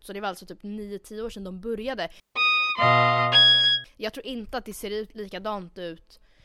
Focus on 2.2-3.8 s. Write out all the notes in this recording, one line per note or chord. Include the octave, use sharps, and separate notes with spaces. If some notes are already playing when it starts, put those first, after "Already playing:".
D#6
B2 D#5 F5 C6
G#6